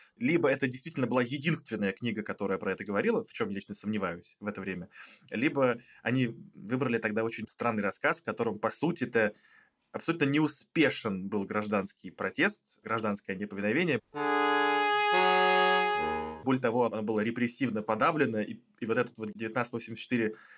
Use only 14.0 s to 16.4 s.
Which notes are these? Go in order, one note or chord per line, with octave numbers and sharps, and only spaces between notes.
D3 G#4
F#3
D#2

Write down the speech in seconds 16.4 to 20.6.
Более того, оно было репрессивно подавлено, и, и вот этот вот 1984